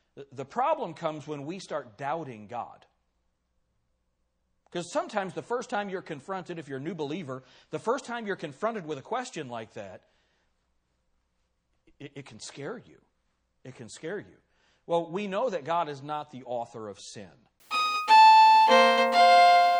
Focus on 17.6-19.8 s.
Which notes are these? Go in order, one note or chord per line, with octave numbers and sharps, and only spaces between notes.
D#6
A5
A#3 C5
C5 F5